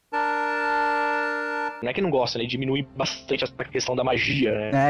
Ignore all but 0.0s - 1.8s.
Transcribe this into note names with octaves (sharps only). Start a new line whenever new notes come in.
D4 A#4 A5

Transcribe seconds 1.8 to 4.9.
Não é que não gosta, né? Diminui bastante essa questão da magia, né?